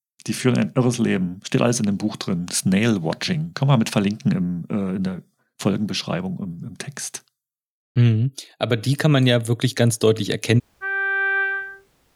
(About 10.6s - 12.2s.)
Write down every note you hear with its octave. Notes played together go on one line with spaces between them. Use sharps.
G4